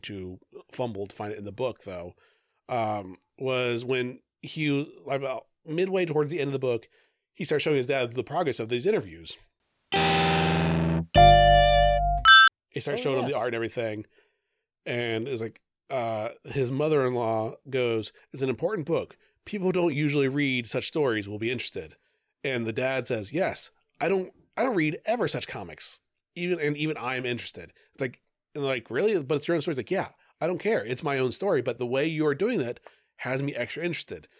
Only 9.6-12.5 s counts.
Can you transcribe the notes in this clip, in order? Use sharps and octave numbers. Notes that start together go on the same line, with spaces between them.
E2 G4
G1 D5 F5
E6 G6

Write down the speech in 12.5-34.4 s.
He starts Oh, showing him the art and everything, and it's like, uh, his mother in law goes, "It's an important book. People don't usually read such stories will be interested." And the dad says, "Yes, I don't. I don't read ever such comics. Even and even I'm interested." It's like, and like really, but it's your own story. It's like, yeah, I don't care. It's my own story. But the way you're doing that has me extra interested.